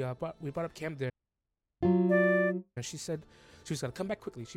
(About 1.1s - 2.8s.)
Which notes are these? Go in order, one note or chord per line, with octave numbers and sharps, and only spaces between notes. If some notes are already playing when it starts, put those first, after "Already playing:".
F#3 F4
D5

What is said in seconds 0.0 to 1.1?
uh, brought, we brought up camp there.